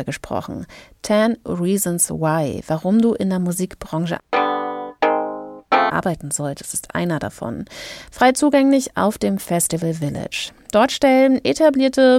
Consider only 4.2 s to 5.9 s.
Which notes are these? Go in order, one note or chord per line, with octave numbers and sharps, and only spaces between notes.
D3 G3 B3
D#3 G#3 C4
C#3 F3 A3 C4